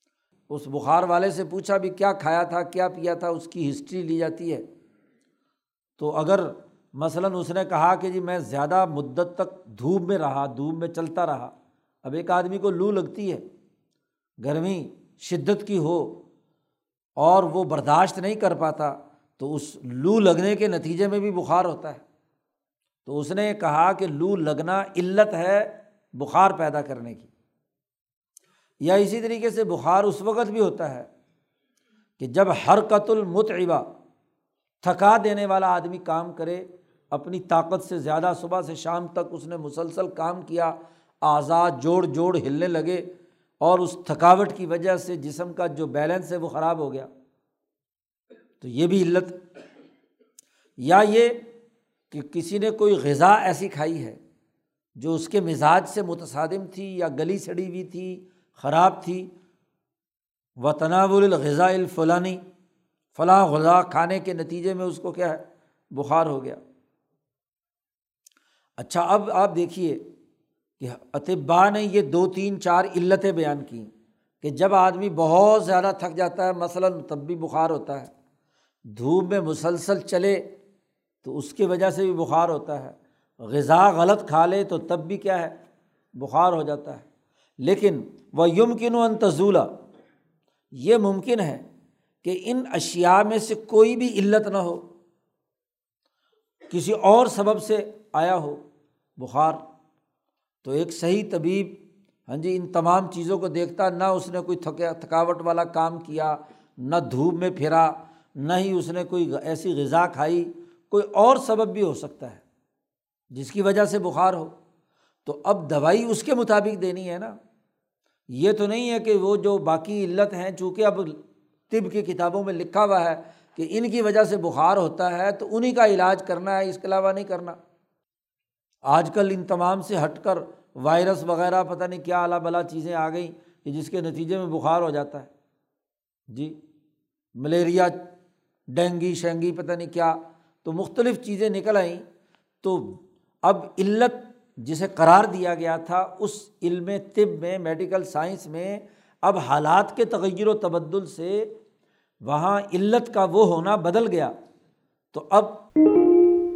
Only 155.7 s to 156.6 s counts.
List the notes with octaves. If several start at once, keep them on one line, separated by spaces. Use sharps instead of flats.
D#4
G#4
F4